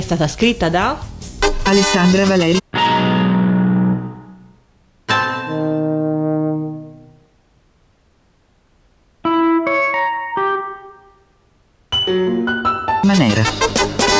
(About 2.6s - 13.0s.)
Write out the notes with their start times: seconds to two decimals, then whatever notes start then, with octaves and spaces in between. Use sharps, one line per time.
2.74 B1 F#3 G#3 A#5
5.09 B2 C4 A5
5.48 D#3
9.25 E4
9.67 C#5
9.94 A#5
10.37 G4
11.92 F#7
12.07 F#3
12.27 A#2
12.47 F#6
12.65 E6
12.88 A5